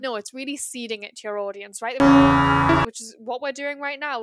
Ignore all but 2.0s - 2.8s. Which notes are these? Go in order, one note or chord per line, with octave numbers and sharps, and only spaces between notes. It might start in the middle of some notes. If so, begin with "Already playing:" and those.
Already playing: E2 C#3 E3 C#4
E4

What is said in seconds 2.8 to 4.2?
Which is what we're doing right now.